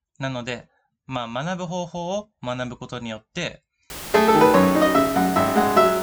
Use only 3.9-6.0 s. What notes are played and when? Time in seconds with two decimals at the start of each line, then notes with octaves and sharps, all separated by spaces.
4.14 A3 G#4
4.28 A4
4.35 D#3
4.41 B4
4.54 F#2 C#5
4.75 D#4
4.82 D#5
4.95 C#3 E5
5.16 F#2 F#5
5.36 G#1 E5
5.55 G#3 F#5
5.76 F#3 E5